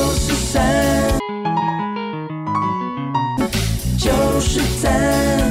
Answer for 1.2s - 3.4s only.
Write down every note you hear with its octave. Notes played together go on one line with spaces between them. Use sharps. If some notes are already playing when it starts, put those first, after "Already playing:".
Already playing: G#4 B5
G#3
E3 G#5
A#5
E3
A#5
G#3 B5
A#4
D#3
D#3
G#2 B5
C#6
F#3 B5
B3
C#3
B2 A#5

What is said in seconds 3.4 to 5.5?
九十三，